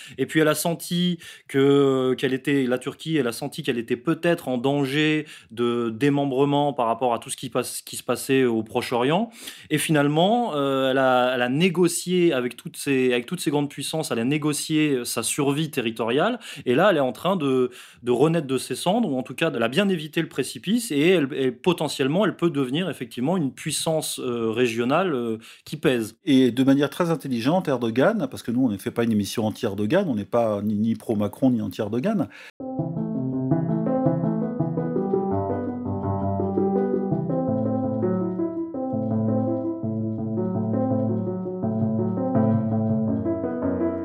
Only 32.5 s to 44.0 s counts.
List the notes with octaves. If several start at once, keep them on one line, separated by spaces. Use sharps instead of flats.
C4
E3
A3
C3
C3
E3
A3
C4
E3
A3
B3
E3
B3
G3
G3
G2
B3
B3
G2
G2
G2
G3
G3
B3
G3
E3
C4
A2
C4
A2
F#3
E4
E4
E4
C4
A2
A2
C4
E4
E4
A2
E4
A2
F#3
A2
C4
A2
F#3
F#3
F#3
A2
A2
F#3
C4
A2
A2
A2
A2
F#2
E4
B3
F#2
E4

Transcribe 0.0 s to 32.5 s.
Et puis elle a senti que qu'elle était la Turquie. Elle a senti qu'elle était peut-être en danger de démembrement par rapport à tout ce qui, passe, qui se passait au Proche-Orient. Et finalement, elle a, négocié avec toutes ces avec toutes ces grandes puissances. Elle a négocié sa survie territoriale. Et là, elle est en train de, de renaître de ses cendres, ou en cas, elle a bien évité le précipice et, elle, potentiellement, elle peut devenir effectivement une puissance euh, régionale euh, qui pèse. Et de manière très intelligente, Erdogan, parce que nous, on ne fait pas une émission anti-Erdogan, on n'est pas ni, pro-Macron ni anti-Erdogan,